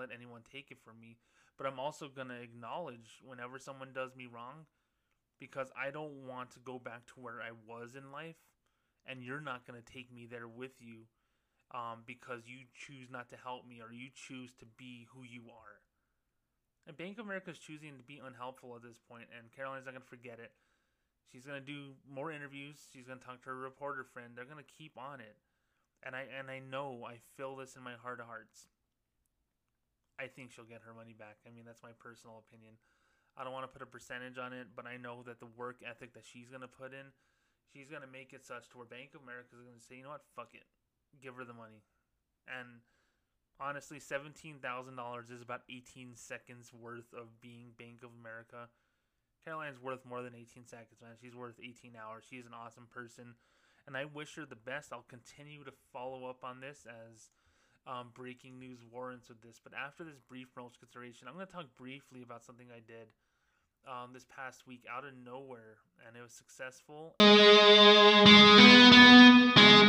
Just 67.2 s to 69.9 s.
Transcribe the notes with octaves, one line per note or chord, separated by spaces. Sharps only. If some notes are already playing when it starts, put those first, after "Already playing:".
Already playing: G#3
G#3
B3
B3
G#3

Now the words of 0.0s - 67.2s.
let anyone take it from me. But I'm also gonna acknowledge whenever someone does me wrong, because I don't want to go back to where I was in life, and you're not gonna take me there with you, um, because you choose not to help me or you choose to be who you are. And Bank of America is choosing to be unhelpful at this point, and Caroline's not gonna forget it. She's gonna do more interviews. She's gonna talk to her reporter friend. They're gonna keep on it and I and I know I feel this in my heart of hearts. I think she'll get her money back. I mean, that's my personal opinion. I don't want to put a percentage on it, but I know that the work ethic that she's going to put in, she's going to make it such to where Bank of America is going to say, you know what, fuck it, give her the money. And honestly, seventeen thousand dollars is about eighteen seconds worth of being Bank of America. Caroline's worth more than eighteen seconds, man. She's worth eighteen hours. She's an awesome person and I wish her the best. I'll continue to follow up on this as um, breaking news warrants with this. But after this brief promotion consideration, I'm going to talk briefly about something I did um, this past week out of nowhere, and it was successful.